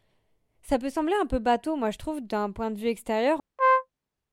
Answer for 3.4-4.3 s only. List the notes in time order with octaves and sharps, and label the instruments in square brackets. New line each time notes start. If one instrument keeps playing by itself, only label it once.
[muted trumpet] C5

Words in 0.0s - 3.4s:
ça peut sembler un peu bateau, moi je trouve, d'un point de vue extérieur.